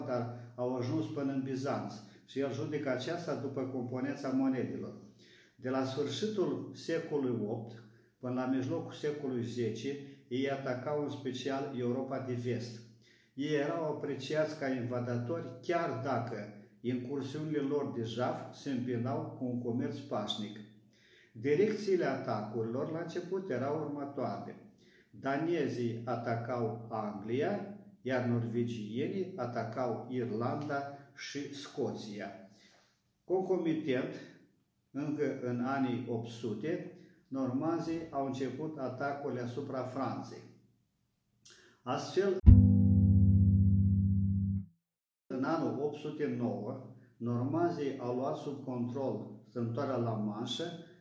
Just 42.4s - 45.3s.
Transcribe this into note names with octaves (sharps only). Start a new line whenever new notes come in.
E2 G2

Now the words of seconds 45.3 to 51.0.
în anul 809, normanzii au luat sub control strâmtoarea la Manșă,